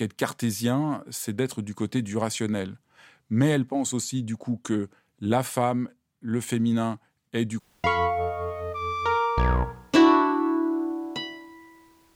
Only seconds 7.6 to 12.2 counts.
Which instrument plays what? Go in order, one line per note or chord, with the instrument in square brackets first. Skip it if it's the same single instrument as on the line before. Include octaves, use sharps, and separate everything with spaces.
[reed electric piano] F2 A4 [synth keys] F5 C#6 [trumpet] B5
[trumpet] D#5
D6
[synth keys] A#4
[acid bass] B1 [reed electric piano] E2 A#5 G#6
[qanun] D4 E4 F#4
B5